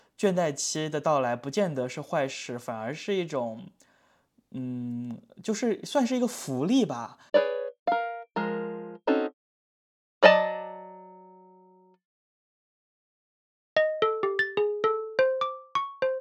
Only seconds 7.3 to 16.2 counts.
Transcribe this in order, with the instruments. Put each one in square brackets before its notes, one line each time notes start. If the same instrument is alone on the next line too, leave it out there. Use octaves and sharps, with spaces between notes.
[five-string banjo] G#4 B4 C#5 D5
A#4 F5
F3 G#3 A#4
C4 C#4 D#4 F#4 A4
F#3 D5 D#5 A5
[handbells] D#5
A4
G4
A6
G#4
A4
C5
D6
C#6
C5